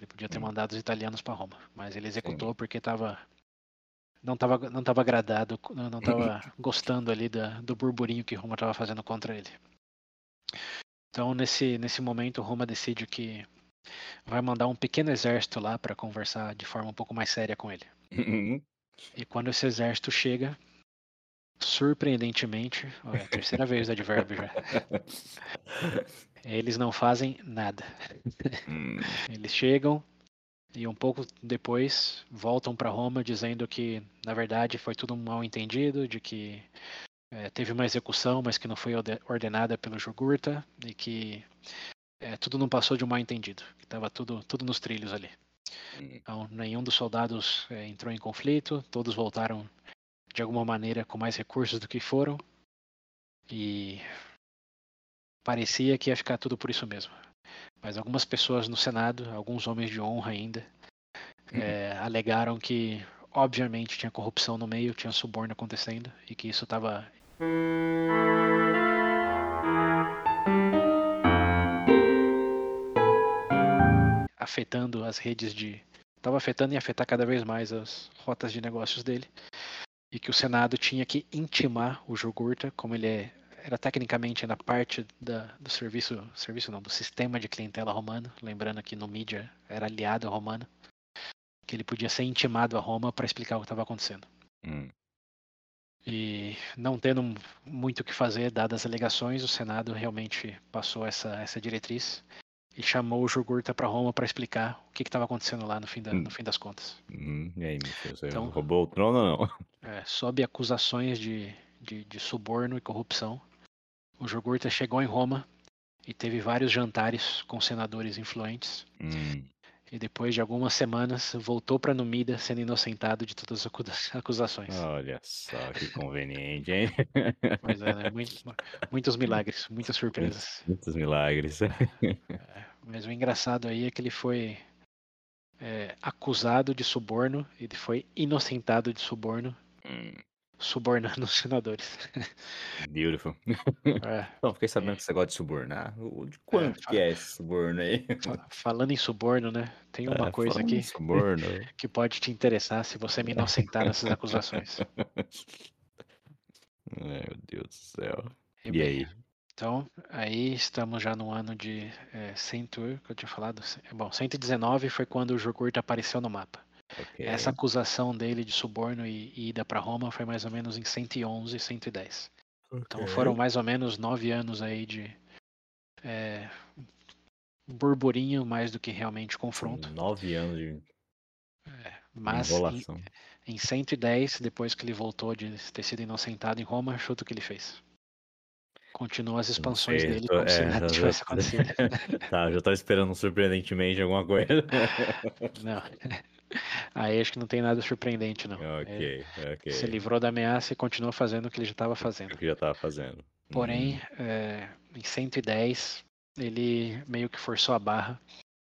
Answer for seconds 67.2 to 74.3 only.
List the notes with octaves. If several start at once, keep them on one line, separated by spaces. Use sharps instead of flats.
E3
A3 A4 B5
F4
E2
E3 E4 G#4 A#4
A5
G3
D#4
F2
C4 G4 A#4
A4 B4 G#5
C#3 G3 F5
E2 A2 G5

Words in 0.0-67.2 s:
Ele podia ter hum. mandado os italianos para Roma, mas ele executou Sim. porque estava não estava não tava agradado, não estava gostando ali da, do burburinho que Roma estava fazendo contra ele. Então nesse nesse momento Roma decide que vai mandar um pequeno exército lá para conversar de forma um pouco mais séria com ele. Uhum. E quando esse exército chega, surpreendentemente, é a terceira vez o advérbio já. Eles não fazem nada. Hum. Eles chegam e um pouco depois voltam para Roma dizendo que na verdade foi tudo um mal entendido, de que é, teve uma execução, mas que não foi ordenada pelo Jugurta e que é, tudo não passou de um mal entendido, estava tudo, tudo nos trilhos ali. Então, nenhum dos soldados é, entrou em conflito, todos voltaram de alguma maneira com mais recursos do que foram. E parecia que ia ficar tudo por isso mesmo. Mas algumas pessoas no Senado, alguns homens de honra ainda, uhum. é, alegaram que, obviamente, tinha corrupção no meio, tinha suborno acontecendo e que isso estava